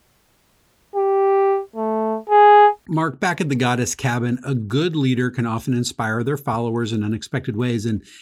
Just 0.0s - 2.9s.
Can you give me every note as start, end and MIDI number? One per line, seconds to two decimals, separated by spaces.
0.96 1.61 67
1.76 2.19 57
2.29 2.68 68